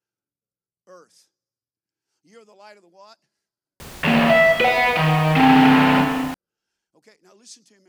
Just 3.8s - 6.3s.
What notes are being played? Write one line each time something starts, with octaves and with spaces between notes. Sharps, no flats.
E2 A#3
E5
B4 F#5
D#3
D3 C4